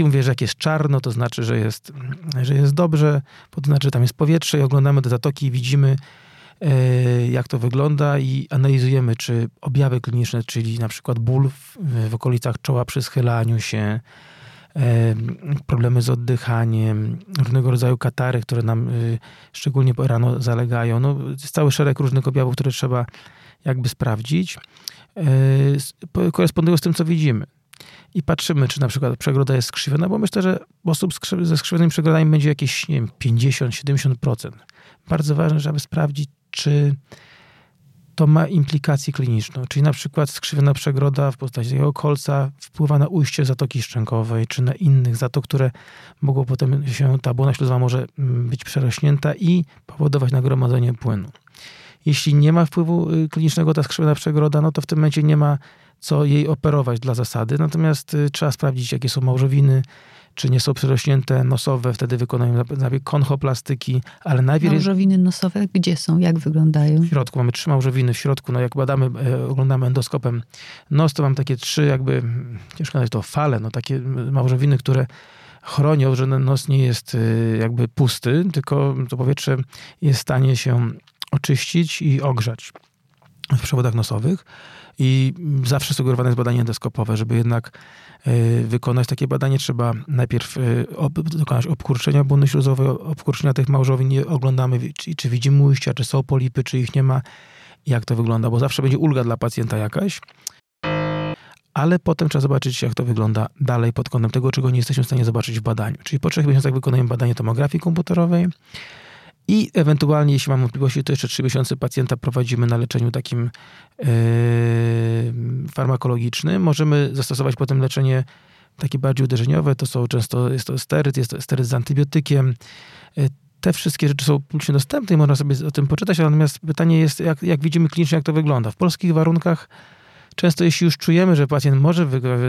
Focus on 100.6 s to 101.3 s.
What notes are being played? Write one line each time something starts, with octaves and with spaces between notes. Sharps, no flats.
G#1